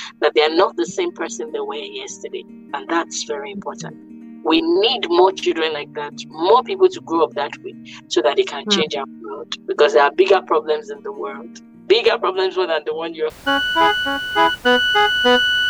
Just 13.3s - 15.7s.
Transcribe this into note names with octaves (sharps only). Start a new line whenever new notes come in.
C#4 F#6
E4 G#4
C#4
E4 G#4
B3 F#6
G#4
B3